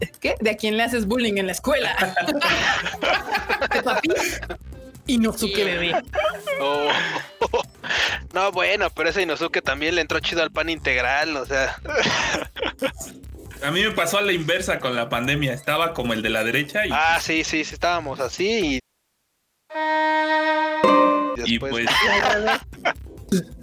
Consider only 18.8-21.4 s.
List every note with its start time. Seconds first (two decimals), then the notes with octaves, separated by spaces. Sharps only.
19.73 D#4
20.84 D4 C5